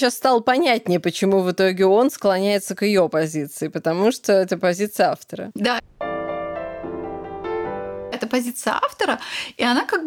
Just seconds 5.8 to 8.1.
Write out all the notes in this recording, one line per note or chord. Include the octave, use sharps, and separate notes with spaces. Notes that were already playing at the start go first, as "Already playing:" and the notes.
F2 E3 G3 D5 F5
D5 F5
C5 E5
F2 E3 G3 F4
G4
G4
F4 A4
G2 D3 G3 G4 B4